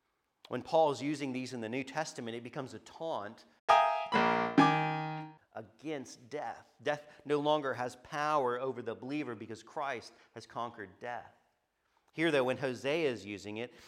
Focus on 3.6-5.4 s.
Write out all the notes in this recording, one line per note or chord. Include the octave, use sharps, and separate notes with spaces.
E5 F5 G5 G#5 A#5 D#6
A#1 A#3 B5
D#3 G#5 D6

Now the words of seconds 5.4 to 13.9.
against death. Death no longer has power over the believer because Christ has conquered death. Here, though, when Hosea is using it,